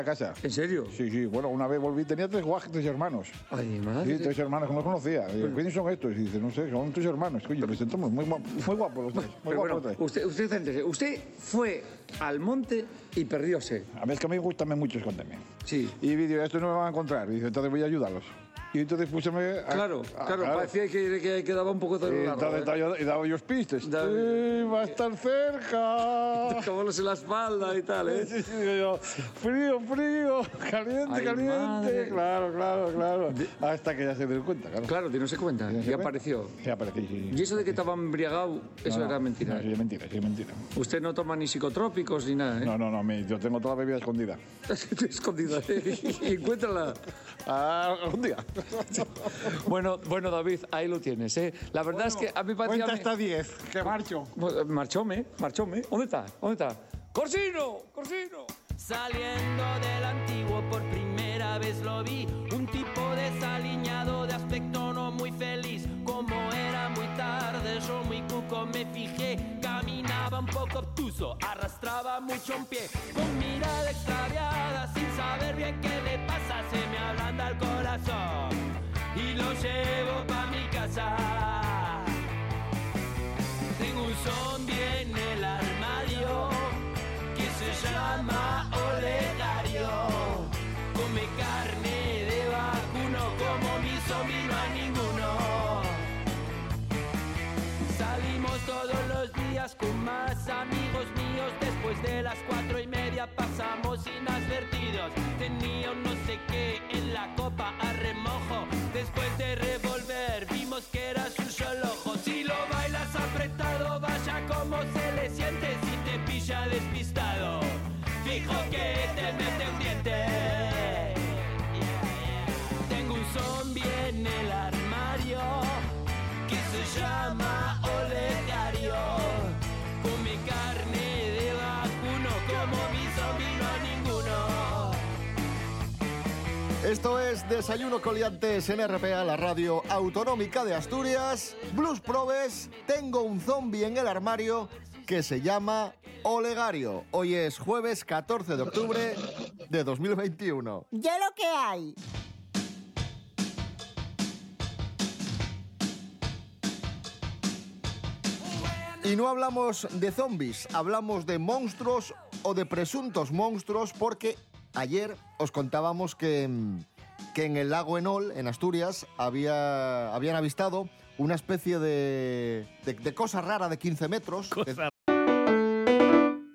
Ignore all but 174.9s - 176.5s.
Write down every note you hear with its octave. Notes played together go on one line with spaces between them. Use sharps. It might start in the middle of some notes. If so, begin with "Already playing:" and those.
D4 F#4
B3 D4
A3
B3
B3 D4
E4
B3 D4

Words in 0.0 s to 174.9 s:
casa. ¿En serio? Sí, sí, bueno, una vez volví, tenía tres guajes, tres hermanos. Ay, madre. Sí, tres hermanos que no los conocía. Digo, ¿quiénes son estos? Y dice, no sé, son tus hermanos. Coño, pues entonces muy guapos, muy guapos los tres. Muy Pero guapos bueno, los tres. usted, usted, usted fue al monte y perdióse. A mí es que a mí me gusta mucho esconderme. Sí. Y vi, digo, estos no me van a encontrar. Dice, entonces voy a ayudarlos. Y entonces a- Claro, a- claro, parecía que, que quedaba un poco de entonces ¿eh? yo- y daba yo pistes. Da- Sí, va a estar cerca. Tomándose la espalda y tal, ¿eh? Sí, sí, digo yo, frío, frío, caliente, Ay, caliente. madre. Claro, claro, claro. Hasta que ya se dio cuenta, claro. Claro, no se cuenta. ¿Ya se Y apareció. Sí, apareció, sí. Y eso de que estaba embriagado, eso No, era mentira. No, sí, mentira, sí, mentira. Usted no toma ni psicotrópicos ni nada, ¿eh? No, no, no, yo tengo toda la bebida escondida. Escondida. ¿eh? encuéntrala. Ah, algún día. Bueno, bueno, David, ahí lo tienes, ¿eh? La verdad es que a mí parecía... Cuenta hasta 10, que marcho. Marchome, marchome. ¿Dónde está? ¿Dónde está? ¡Corsino! ¡Corsino! Saliendo del antiguo por primera vez lo vi Un tipo desaliñado de aspecto no muy feliz Como era muy tarde yo muy cuco me fijé Caminaba un poco obtuso, arrastraba mucho un pie Con mirada extraviada sin saber bien qué le Se me ablanda el corazón y lo llevo pa' mi casa Tengo un zombie en el armario que se llama Olegario. Come carne de vacuno como mi zombie días con más amigos míos. Después de las cuatro y media pasamos inadvertidos. Tenía un no sé qué en la copa a remojo. Después de revolver vimos que era su solo ojo. Si lo bailas apretado, vaya como se le siente si te pilla despistado. Fijo que te mete un diente. Tengo un zombie en el armario que se llama Olegario. Esto es Desayuno Coliantes en RPA, la radio autonómica de Asturias. Blues Probes, tengo un zombie en el armario que se llama Olegario. Hoy es jueves 14 de octubre de 2021. Ya lo que hay. Y no hablamos de zombies, hablamos de monstruos o de presuntos monstruos porque ayer os contábamos que, que en el lago Enol, en Asturias, había, habían avistado una especie de, de, de cosa rara de 15 metros. Cosa